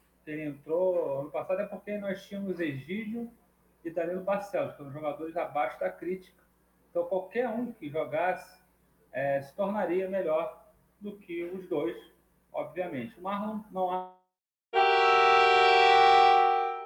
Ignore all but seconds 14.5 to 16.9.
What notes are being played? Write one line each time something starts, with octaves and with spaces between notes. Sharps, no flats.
F#4 G4 A#4 E5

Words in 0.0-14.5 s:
que ele entrou ano passado, é porque nós tínhamos Egídio e Danilo Barcelos, que são jogadores abaixo da crítica. Então, qualquer um que jogasse é, se tornaria melhor do que os dois, obviamente. O Marlon não é